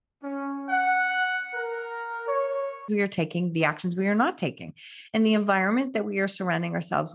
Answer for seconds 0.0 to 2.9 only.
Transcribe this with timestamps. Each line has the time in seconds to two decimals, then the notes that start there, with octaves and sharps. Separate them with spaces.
0.23 C#4
0.70 F#5
1.54 A#4
2.26 C#5